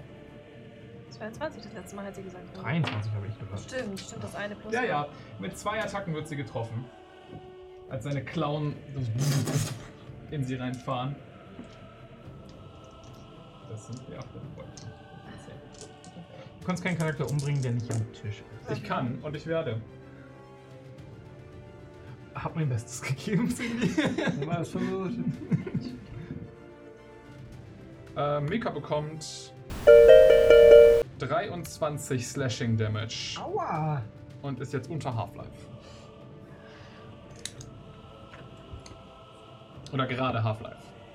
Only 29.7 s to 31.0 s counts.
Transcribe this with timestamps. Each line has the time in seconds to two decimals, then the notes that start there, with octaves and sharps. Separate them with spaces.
29.87 A#4 D5
30.08 C5 D#5
30.30 A#4 D5
30.50 A#4 D5
30.71 A#4 D5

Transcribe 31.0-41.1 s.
23 Slashing Damage Aua! und ist jetzt unter Half-Life. Oder gerade Half-Life.